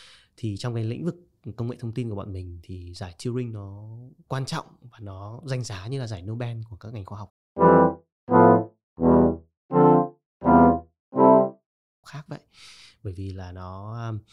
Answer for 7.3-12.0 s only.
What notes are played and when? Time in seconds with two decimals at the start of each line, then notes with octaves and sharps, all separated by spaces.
7.57 F2 E3 G3 C4 G4
8.29 A2 F3 B3 F4 A4
9.00 E2 B2 G3
9.71 D3 F3 C4 F4 A4
10.43 E2 C3 G3 B3 F4
11.14 C3 G3 C4 E4 A4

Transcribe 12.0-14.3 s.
khác vậy. Bởi vì là nó